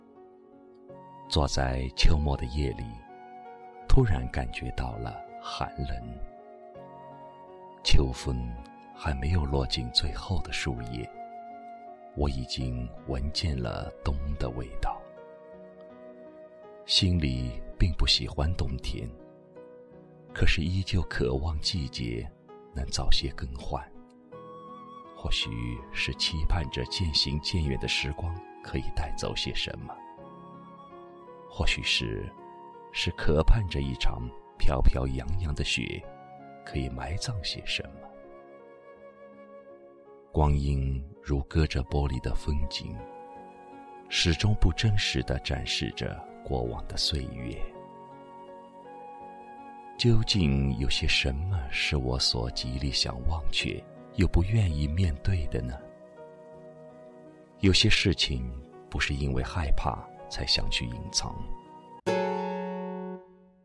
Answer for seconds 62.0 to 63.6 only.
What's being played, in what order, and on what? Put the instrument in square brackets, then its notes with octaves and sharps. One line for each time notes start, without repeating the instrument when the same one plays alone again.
[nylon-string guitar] F#3 F#4 G#4 A4